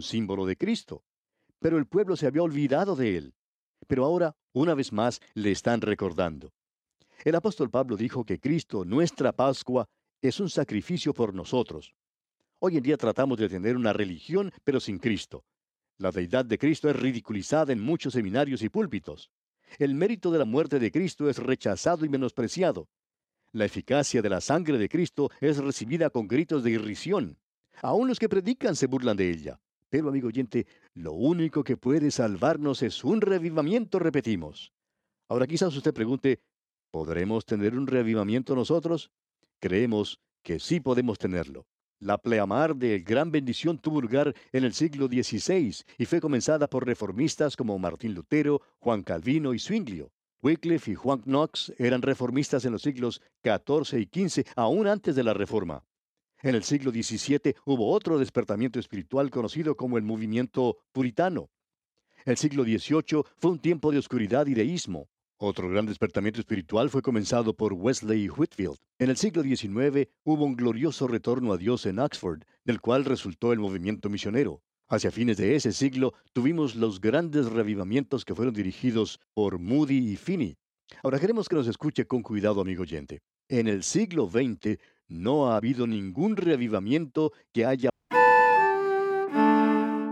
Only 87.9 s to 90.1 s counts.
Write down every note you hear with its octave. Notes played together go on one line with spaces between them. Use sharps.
B4 A5
G4
A3 D4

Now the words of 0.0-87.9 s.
símbolo de Cristo, pero el pueblo se había olvidado de él. Pero ahora, una vez más, le están recordando. El apóstol Pablo dijo que Cristo, nuestra Pascua, es un sacrificio por nosotros. Hoy en día tratamos de tener una religión, pero sin Cristo. La deidad de Cristo es ridiculizada en muchos seminarios y púlpitos. El mérito de la muerte de Cristo es rechazado y menospreciado. La eficacia de la sangre de Cristo es recibida con gritos de irrisión. Aún los que predican se burlan de ella. Pero, amigo oyente, lo único que puede salvarnos es un revivamiento, repetimos. Ahora quizás usted pregunte, ¿podremos tener un revivamiento nosotros? Creemos que sí podemos tenerlo. La pleamar de gran bendición tuvo lugar en el siglo XVI y fue comenzada por reformistas como Martín Lutero, Juan Calvino y Zwinglio. Wycliffe y Juan Knox eran reformistas en los siglos XIV y XV, aún antes de la Reforma. En el siglo XVII hubo otro despertamiento espiritual conocido como el movimiento puritano. El siglo XVIII fue un tiempo de oscuridad y deísmo. Otro gran despertamiento espiritual fue comenzado por Wesley y Whitfield. En el siglo XIX hubo un glorioso retorno a Dios en Oxford, del cual resultó el movimiento misionero. Hacia fines de ese siglo tuvimos los grandes revivamientos que fueron dirigidos por Moody y Finney. Ahora queremos que nos escuche con cuidado, amigo oyente. En el siglo XX no ha habido ningún revivamiento que haya